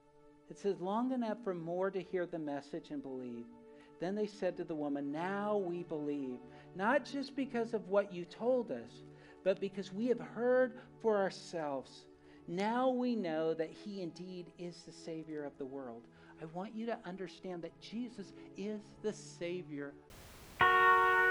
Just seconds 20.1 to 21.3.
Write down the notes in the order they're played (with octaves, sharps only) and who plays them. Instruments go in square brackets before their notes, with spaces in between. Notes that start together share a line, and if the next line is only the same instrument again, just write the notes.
[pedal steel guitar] F#4 A#4